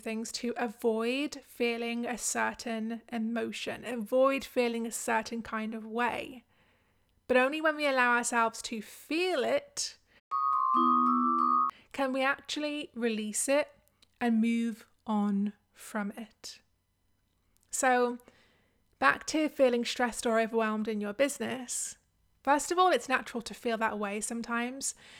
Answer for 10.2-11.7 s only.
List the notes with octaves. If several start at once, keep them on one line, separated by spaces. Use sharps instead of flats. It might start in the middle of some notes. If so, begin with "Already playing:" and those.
C#6 D#6
C6 D6
B3 E4 C#6 D#6
D6 E6
C#6 D#6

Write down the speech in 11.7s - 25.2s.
can we actually release it and move on from it. So, back to feeling stressed or overwhelmed in your business. First of all, it's natural to feel that way sometimes.